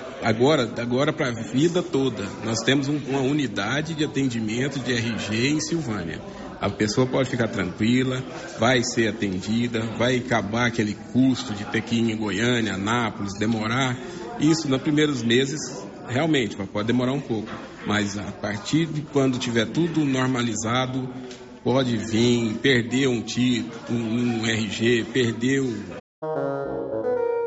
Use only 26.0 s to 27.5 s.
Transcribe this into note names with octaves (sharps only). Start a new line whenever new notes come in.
D#3
C#3
C2
A2
B3
A#4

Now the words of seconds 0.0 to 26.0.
agora, agora para a vida toda. Nós temos um, uma unidade de atendimento de RG em Silvânia. A pessoa pode ficar tranquila, vai ser atendida, vai acabar aquele custo de ter que ir em Goiânia, Anápolis, demorar. Isso nos primeiros meses realmente pode demorar um pouco, mas a partir de quando tiver tudo normalizado, pode vir, perder um título, um, um RG, perdeu,